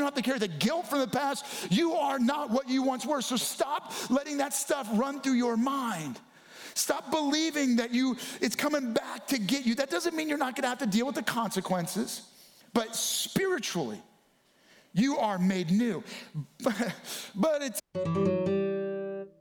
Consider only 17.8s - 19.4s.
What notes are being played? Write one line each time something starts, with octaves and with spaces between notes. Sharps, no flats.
F#3
E3
G3
F#3
G3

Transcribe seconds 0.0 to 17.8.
don't have to carry the guilt from the past. You are not what you once were. So stop letting that stuff run through your mind. Stop believing that you it's coming back to get you. That doesn't mean you're not going to have to deal with the consequences. But spiritually, you are made new. but it's